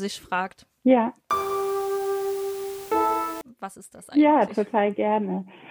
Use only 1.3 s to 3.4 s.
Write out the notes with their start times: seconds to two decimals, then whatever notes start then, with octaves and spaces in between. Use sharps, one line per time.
1.31 G4 D6
2.91 E4 A4